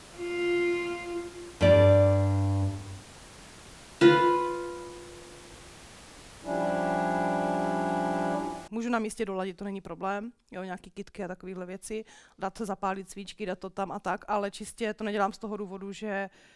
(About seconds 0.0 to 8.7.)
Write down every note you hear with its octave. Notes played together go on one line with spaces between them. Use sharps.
F4
G2 D5
F4 B4
F3 G3 C#4 D4 E4